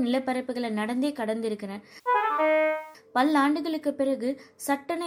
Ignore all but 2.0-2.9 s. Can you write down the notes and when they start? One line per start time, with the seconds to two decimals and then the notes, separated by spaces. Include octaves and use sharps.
2.07 B4
2.15 G#4
2.23 A4
2.30 D4
2.38 D#4